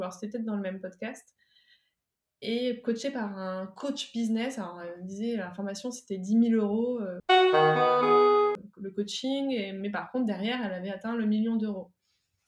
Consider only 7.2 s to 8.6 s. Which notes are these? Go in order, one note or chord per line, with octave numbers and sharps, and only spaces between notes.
F#4
D#3
B3
G#4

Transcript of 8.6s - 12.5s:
le coaching, et, mais par contre, derrière, elle avait atteint le million d'euros.